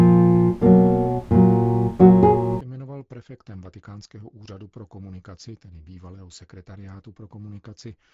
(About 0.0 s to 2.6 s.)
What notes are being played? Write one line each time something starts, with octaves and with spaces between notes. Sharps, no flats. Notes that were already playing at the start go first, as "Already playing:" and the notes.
Already playing: A#2 F3
B2 F#3 A#3
A#2 F#3
A#2 F#3 F#4
G#4